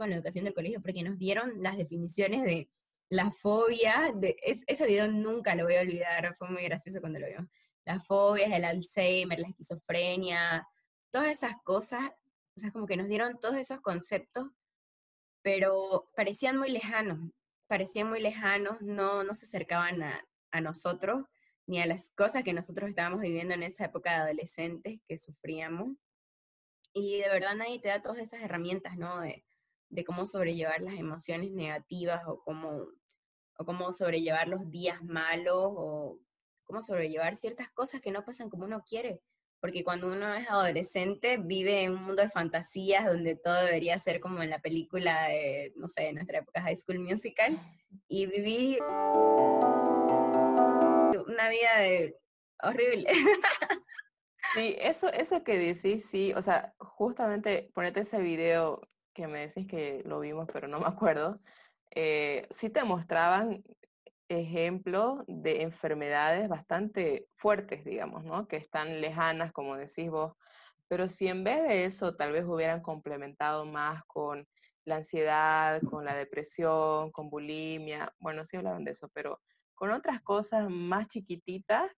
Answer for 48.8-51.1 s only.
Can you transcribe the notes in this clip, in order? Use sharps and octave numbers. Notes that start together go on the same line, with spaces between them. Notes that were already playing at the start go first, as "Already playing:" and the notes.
Already playing: D4 A4
G3
A2
C3
B3
E3
C3
C3
B3
E3